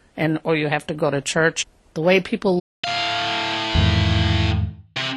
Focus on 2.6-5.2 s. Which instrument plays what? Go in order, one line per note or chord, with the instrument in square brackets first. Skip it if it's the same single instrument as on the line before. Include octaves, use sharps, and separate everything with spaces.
[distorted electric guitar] A2 F5
[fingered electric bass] E2 G#2 D#3
[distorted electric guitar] C3